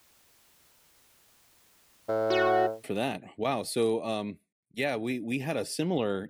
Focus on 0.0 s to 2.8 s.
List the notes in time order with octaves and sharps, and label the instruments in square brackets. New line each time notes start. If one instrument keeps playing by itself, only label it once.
[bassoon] A2
[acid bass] F#4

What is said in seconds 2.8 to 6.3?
for that. Wow. So, um, yeah, we, we had a similar